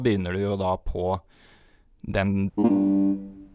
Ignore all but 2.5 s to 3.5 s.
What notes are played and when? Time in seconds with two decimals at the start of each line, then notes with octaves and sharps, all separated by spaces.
2.57 G#2
2.63 A#2
2.69 G2